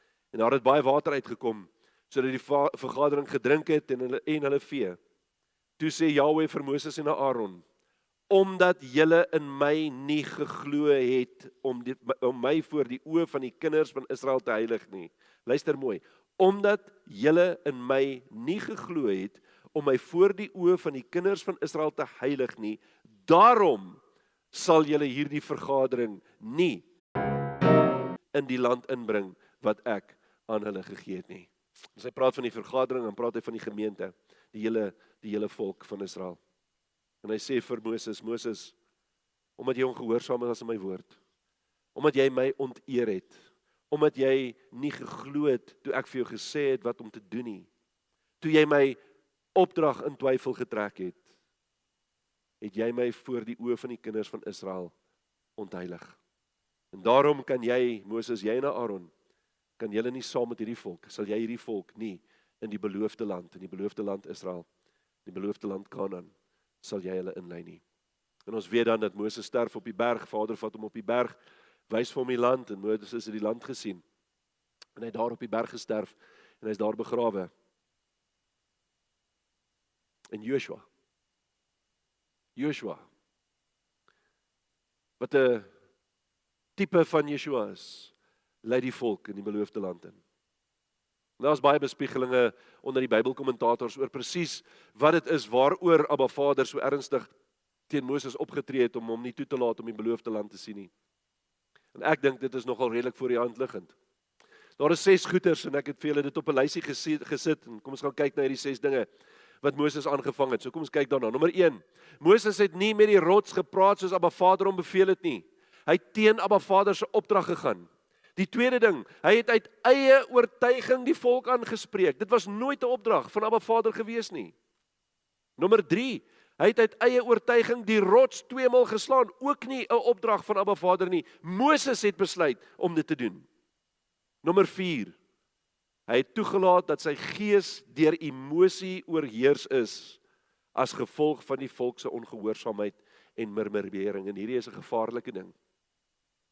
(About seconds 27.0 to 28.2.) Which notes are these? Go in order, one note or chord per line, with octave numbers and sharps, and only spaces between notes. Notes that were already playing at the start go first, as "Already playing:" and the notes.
C#2
C3 F#3 A#3 D#4